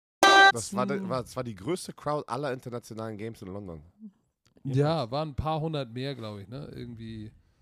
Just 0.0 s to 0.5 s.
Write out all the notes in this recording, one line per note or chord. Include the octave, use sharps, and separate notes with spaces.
G4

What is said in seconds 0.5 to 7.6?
das, war, die- war, das war die größte Crowd aller internationalen Games in London. Ja, waren ein paar hundert mehr, glaube ich, ne? Irgendwie